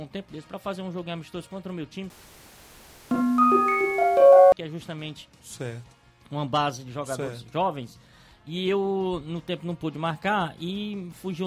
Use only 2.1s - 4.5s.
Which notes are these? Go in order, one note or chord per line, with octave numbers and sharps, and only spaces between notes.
B3
D#6
G4
C#7
G4
F5
C#5
F#5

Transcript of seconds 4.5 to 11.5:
que é justamente Certo. uma base de jogadores Certo. jovens. E eu, no tempo, não pude marcar. E fugiu